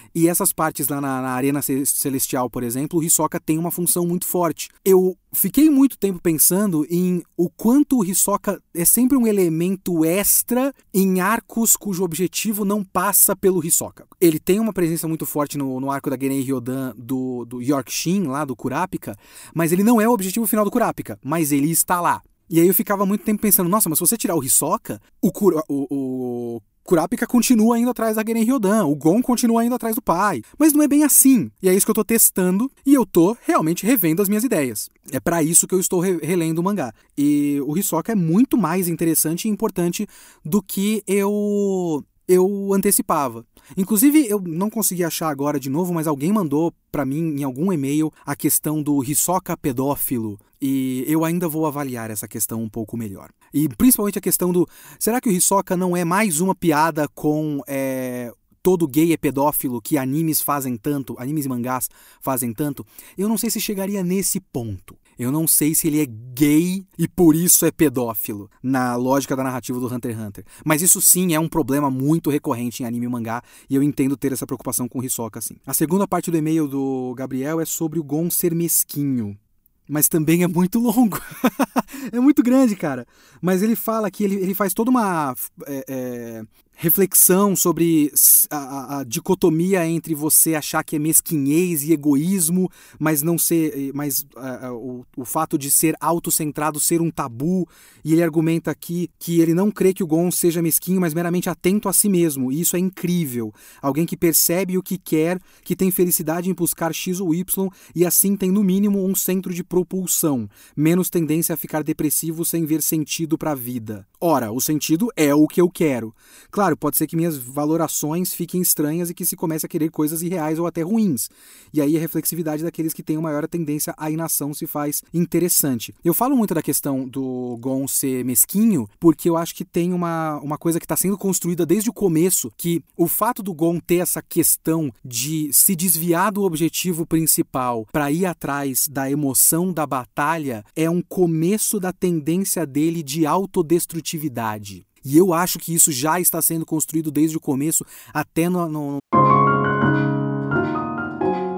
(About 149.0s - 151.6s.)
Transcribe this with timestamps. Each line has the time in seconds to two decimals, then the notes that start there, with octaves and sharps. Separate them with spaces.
149.13 C#3 G#3 C4 F4 C6
149.30 C#6
149.47 F6
149.64 F#6
149.82 C#3 G#3 D#4 F#6
150.51 D#3 A#3 F4 F6
150.75 D#6
150.98 F6
151.21 F#3 C4 F4 G#5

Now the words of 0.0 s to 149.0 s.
e essas partes lá na, na Arena Celestial, por exemplo, o Hisoka tem uma função muito forte. Eu fiquei muito tempo pensando em o quanto o Hisoka é sempre um elemento extra em arcos cujo objetivo não passa pelo Hisoka. Ele tem uma presença muito forte no, no arco da Genei Ryodan do, do Yorkshin, lá do Kurapika, mas ele não é o objetivo final do Kurapika, mas ele está lá. E aí eu ficava muito tempo pensando, nossa, mas se você tirar o Hisoka, o, o, o Kurapika continua indo atrás da Geren Ryodan, o Gon continua indo atrás do pai. Mas não é bem assim. E é isso que eu tô testando e eu tô realmente revendo as minhas ideias. É para isso que eu estou re relendo o mangá. E o Hisoka é muito mais interessante e importante do que eu eu antecipava. Inclusive, eu não consegui achar agora de novo, mas alguém mandou para mim em algum e-mail a questão do Hisoka pedófilo. E eu ainda vou avaliar essa questão um pouco melhor. E principalmente a questão do. Será que o Hisoka não é mais uma piada com é, todo gay é pedófilo que animes fazem tanto, animes e mangás fazem tanto? Eu não sei se chegaria nesse ponto. Eu não sei se ele é gay e por isso é pedófilo, na lógica da narrativa do Hunter x Hunter. Mas isso sim é um problema muito recorrente em anime e mangá, e eu entendo ter essa preocupação com o Hisoka, sim. A segunda parte do e-mail do Gabriel é sobre o Gon ser mesquinho mas também é muito longo. é muito grande, cara. Mas ele fala que ele, ele faz toda uma é, é, reflexão sobre a, a, dicotomia entre você achar que é mesquinhez e egoísmo, mas não ser, mas uh, o, o fato de ser autocentrado ser um tabu. E ele argumenta aqui que ele não crê que o Gon seja mesquinho, mas meramente atento a si mesmo. E isso é incrível. Alguém que percebe o que quer, que tem felicidade em buscar X ou Y e assim tem no mínimo um centro de propulsão, menos tendência a ficar depressivo sem ver sentido para a vida. Ora, o sentido é o que eu quero. Claro claro, pode ser que minhas valorações fiquem estranhas e que se comece a querer coisas irreais ou até ruins. E aí a reflexividade daqueles que têm uma maior tendência à inação se faz interessante. Eu falo muito da questão do Gon ser mesquinho, porque eu acho que tem uma, uma coisa que está sendo construída desde o começo, que o fato do Gon ter essa questão de se desviar do objetivo principal para ir atrás da emoção da batalha é um começo da tendência dele de autodestrutividade. E eu acho que isso já está sendo construído desde o começo, até no, no,